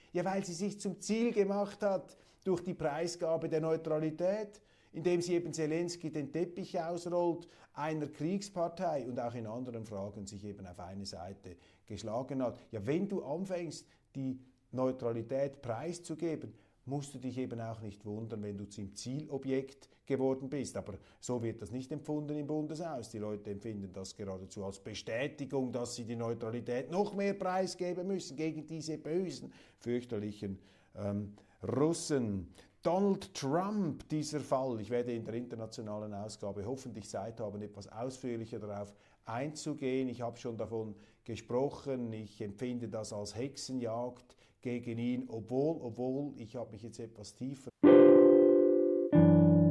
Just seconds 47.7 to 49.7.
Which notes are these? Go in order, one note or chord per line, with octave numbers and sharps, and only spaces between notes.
D4 F4 G4 B4 C5
F#2 E3 D4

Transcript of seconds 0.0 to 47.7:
Ja, weil sie sich zum Ziel gemacht hat durch die Preisgabe der Neutralität, indem sie eben Zelensky den Teppich ausrollt, einer Kriegspartei und auch in anderen Fragen sich eben auf eine Seite geschlagen hat. Ja, wenn du anfängst, die Neutralität preiszugeben, musst du dich eben auch nicht wundern, wenn du zum Zielobjekt geworden bist. Aber so wird das nicht empfunden im Bundeshaus. Die Leute empfinden das geradezu als Bestätigung, dass sie die Neutralität noch mehr preisgeben müssen gegen diese bösen, fürchterlichen ähm, Russen. Donald Trump, dieser Fall. Ich werde in der internationalen Ausgabe hoffentlich Zeit haben, etwas ausführlicher darauf einzugehen. Ich habe schon davon gesprochen. Ich empfinde das als Hexenjagd gegen ihn, obwohl, obwohl, ich habe mich jetzt etwas tiefer